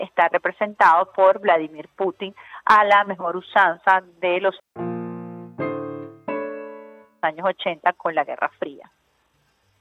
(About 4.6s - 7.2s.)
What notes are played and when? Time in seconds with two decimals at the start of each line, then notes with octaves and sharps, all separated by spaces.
4.76 A#2 F3
5.58 A2 D3 C5 D#6 C7
6.28 A3 D4 C#5 B5 E7